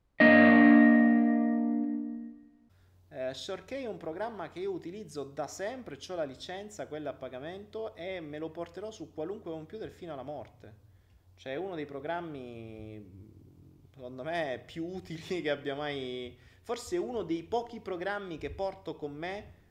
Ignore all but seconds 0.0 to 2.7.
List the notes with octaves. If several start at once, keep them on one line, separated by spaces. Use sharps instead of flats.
A#3 D4 D#5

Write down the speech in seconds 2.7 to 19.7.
Eh, Shortkey è un programma che io utilizzo da sempre, ho la licenza, quella a pagamento e me lo porterò su qualunque computer fino alla morte. Cioè è uno dei programmi, secondo me, più utili che abbia mai... Forse uno dei pochi programmi che porto con me